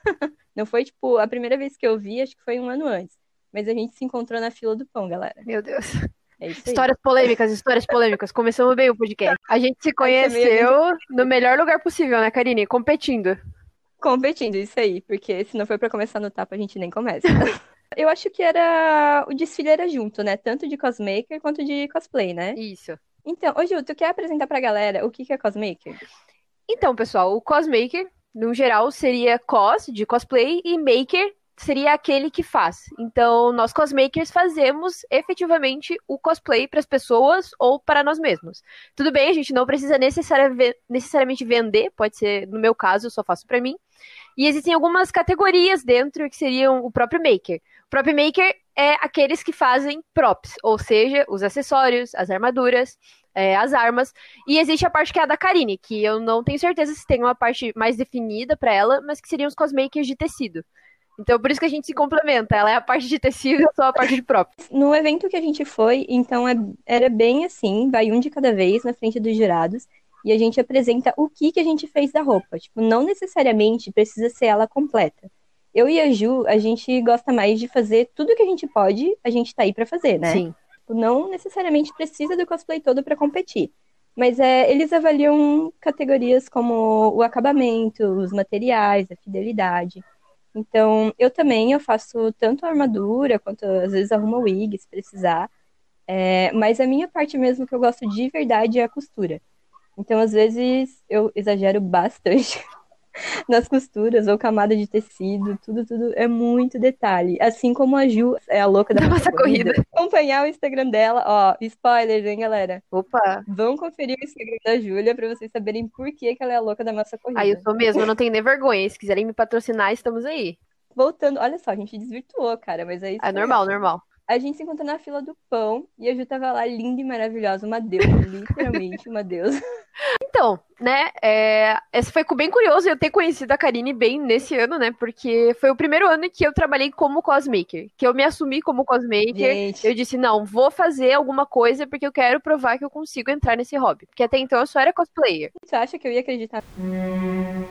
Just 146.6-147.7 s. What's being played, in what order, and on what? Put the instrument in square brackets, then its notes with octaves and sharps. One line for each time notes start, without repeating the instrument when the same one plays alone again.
[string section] F#3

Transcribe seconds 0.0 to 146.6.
não foi, tipo, a primeira vez que eu vi, acho que foi um ano antes. Mas a gente se encontrou na fila do pão, galera. Meu Deus. É histórias polêmicas, histórias polêmicas. Começamos bem o podcast. A gente se conheceu no melhor lugar possível, né, Karine? Competindo. Competindo, isso aí. Porque se não for pra começar no tapa, a gente nem começa. Eu acho que era. O desfile era junto, né? Tanto de cosmaker quanto de cosplay, né? Isso. Então, ô Ju, tu quer apresentar pra galera o que, que é cosmaker? Então, pessoal, o cosmaker, no geral, seria cos, de cosplay, e maker seria aquele que faz. Então, nós cosmakers fazemos efetivamente o cosplay para as pessoas ou para nós mesmos. Tudo bem, a gente não precisa necessariamente vender, pode ser, no meu caso, eu só faço para mim. E existem algumas categorias dentro que seriam o próprio maker. Próprio maker é aqueles que fazem props, ou seja, os acessórios, as armaduras, é, as armas. E existe a parte que é a da Karine, que eu não tenho certeza se tem uma parte mais definida para ela, mas que seriam os cosmakers de tecido. Então, por isso que a gente se complementa. Ela é a parte de tecido, eu sou a parte de props. No evento que a gente foi, então, é, era bem assim, vai um de cada vez na frente dos jurados e a gente apresenta o que, que a gente fez da roupa. Tipo, não necessariamente precisa ser ela completa. Eu e a Ju, a gente gosta mais de fazer tudo que a gente pode, a gente tá aí para fazer, né? Sim. Tipo, não necessariamente precisa do cosplay todo para competir. Mas é, eles avaliam categorias como o acabamento, os materiais, a fidelidade. Então, eu também eu faço tanto a armadura quanto às vezes arrumo wig se precisar. É, mas a minha parte mesmo que eu gosto de verdade é a costura. Então, às vezes, eu exagero bastante nas costuras ou camada de tecido, tudo, tudo é muito detalhe. Assim como a Ju é a louca da nossa corrida. corrida. Acompanhar o Instagram dela, ó, spoilers, hein, galera? Opa! Vão conferir o Instagram da Júlia pra vocês saberem por que, que ela é a louca da nossa corrida. Aí eu sou mesmo, eu não tenho nem vergonha. Se quiserem me patrocinar, estamos aí. Voltando, olha só, a gente desvirtuou, cara, mas é isso. É normal, normal. A gente se encontrou na fila do pão e a Ju tava lá linda e maravilhosa, uma deusa, literalmente uma deusa. Então, né, é, esse foi bem curioso eu ter conhecido a Karine bem nesse ano, né, porque foi o primeiro ano que eu trabalhei como cosmaker, que eu me assumi como cosmaker, Gente. eu disse, não, vou fazer alguma coisa porque eu quero provar que eu consigo entrar nesse hobby, porque até então eu só era cosplayer. Você acha que eu ia acreditar